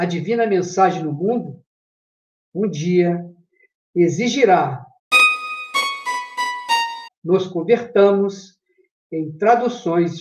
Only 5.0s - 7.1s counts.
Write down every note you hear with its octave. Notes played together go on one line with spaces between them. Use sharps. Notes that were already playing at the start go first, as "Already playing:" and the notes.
D#6
C#6
B5
B5
A#5